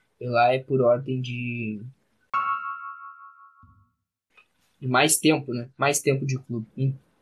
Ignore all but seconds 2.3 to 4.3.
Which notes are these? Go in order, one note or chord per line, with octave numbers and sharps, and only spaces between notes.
C#6 E6 F6